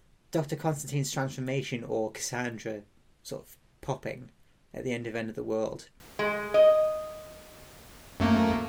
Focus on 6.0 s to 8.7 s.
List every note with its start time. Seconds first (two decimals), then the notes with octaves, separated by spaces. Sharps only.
6.19 G#3
6.54 D#5
8.20 F#2 A3 A#3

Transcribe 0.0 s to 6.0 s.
Doctor Constantine's transformation or Cassandra sort of popping at the end of End of the World.